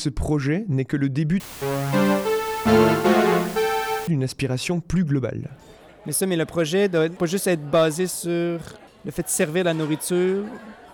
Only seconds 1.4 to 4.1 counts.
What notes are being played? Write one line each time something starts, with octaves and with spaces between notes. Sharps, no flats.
C#3
G3 D4 C5
A4
D#2 A2 A3 F4 A4 F6
F3 G#3 A3 F4 F#4
A4 G5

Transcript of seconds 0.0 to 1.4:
ce projet n'est que le début